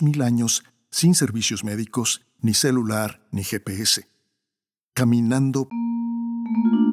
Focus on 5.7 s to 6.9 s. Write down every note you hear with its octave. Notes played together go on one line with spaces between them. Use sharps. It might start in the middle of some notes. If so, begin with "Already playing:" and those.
A#3
A3
A#3
F4
D4